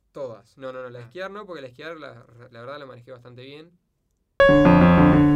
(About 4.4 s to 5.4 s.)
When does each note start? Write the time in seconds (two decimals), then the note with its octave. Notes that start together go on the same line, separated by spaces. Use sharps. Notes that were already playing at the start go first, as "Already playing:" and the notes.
Already playing: C#5
4.49 D3
4.65 F2
4.81 F2
4.98 D3
5.12 D3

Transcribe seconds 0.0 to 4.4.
todas. No, no, no, la de Ah. esquiar no, porque la de esquiar la, la verdad la manejé bastante bien.